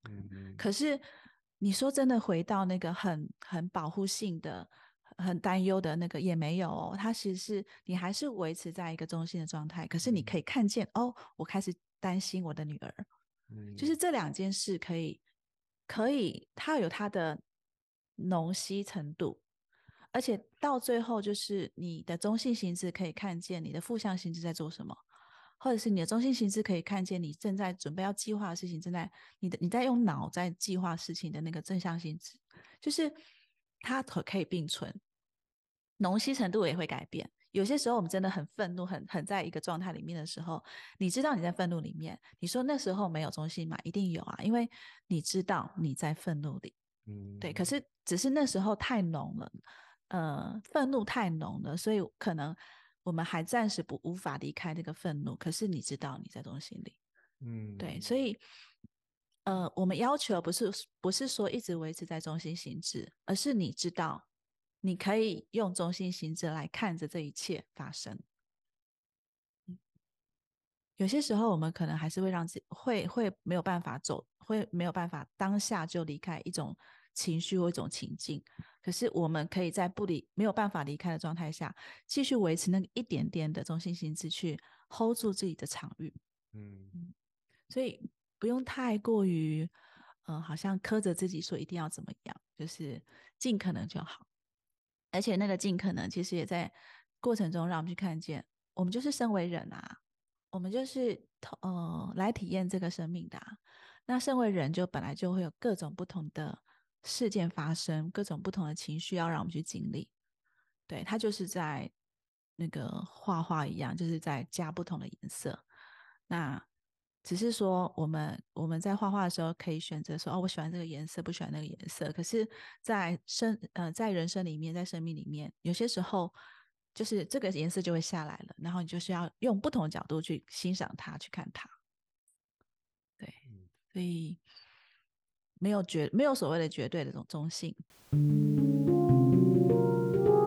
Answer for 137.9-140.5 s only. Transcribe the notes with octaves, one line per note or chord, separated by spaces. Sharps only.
D3
G#3
C#4
F4
C3
F#3
F4
A#4
G4
G#4